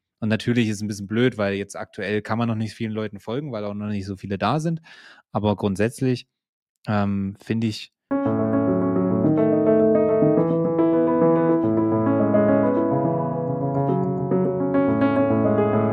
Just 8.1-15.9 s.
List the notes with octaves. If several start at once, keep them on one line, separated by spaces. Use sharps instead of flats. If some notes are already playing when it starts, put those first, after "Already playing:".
C#4
A2
A3
C#4
F#3
C#4
F#3
A2
D#3
A3
D#4
A3
A3
D#4
A3
D#3
E3
E3
E3
E4
B3
B3
E3
B3
E4
A2
E4
A2
C#4
G#3
G#3
C#4
B3
E4
C#3
E3
B3
B3
C#3
C#3
C#3
F#3
C#3
C#3
F#3
F#3
C#4
C#4
A2
C#4
C#4
A2
G#3
G#4
A2